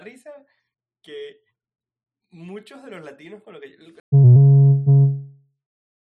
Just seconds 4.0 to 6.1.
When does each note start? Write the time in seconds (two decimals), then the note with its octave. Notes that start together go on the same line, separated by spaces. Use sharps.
4.12 C#3
4.24 B2
4.36 C#3
4.86 C#3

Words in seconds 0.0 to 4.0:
risa que muchos de los latinos con lo que yo-